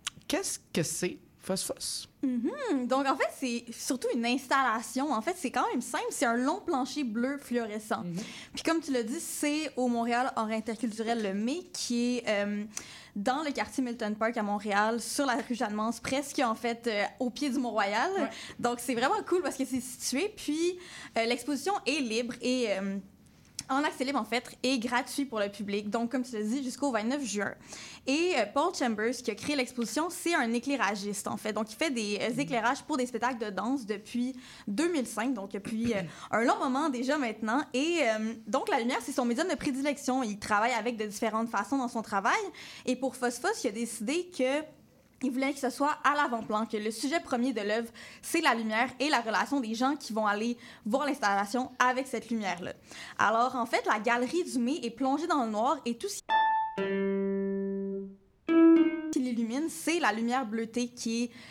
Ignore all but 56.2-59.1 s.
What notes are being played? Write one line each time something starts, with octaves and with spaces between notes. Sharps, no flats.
A5
G3
E4
D#4